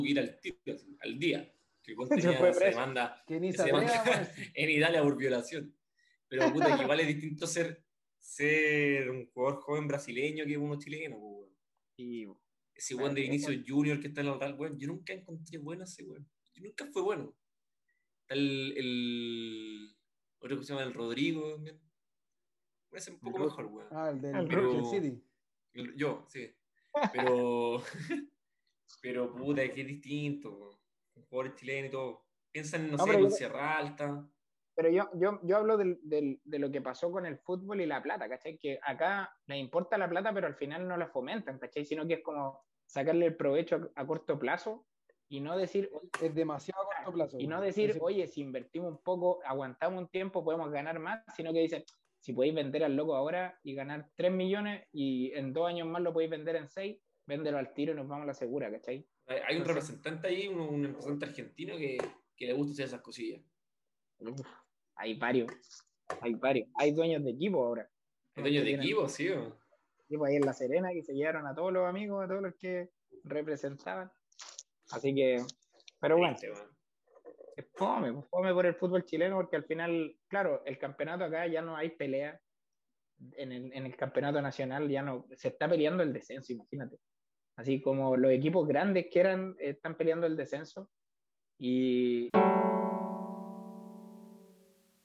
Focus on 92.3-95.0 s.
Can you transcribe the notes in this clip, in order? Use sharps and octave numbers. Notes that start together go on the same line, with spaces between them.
F#3 G3 A3